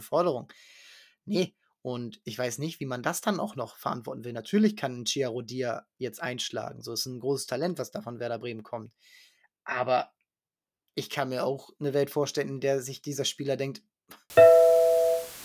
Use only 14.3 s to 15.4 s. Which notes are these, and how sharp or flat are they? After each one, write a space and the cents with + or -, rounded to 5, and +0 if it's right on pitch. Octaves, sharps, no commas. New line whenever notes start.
B4 +10 E5 +0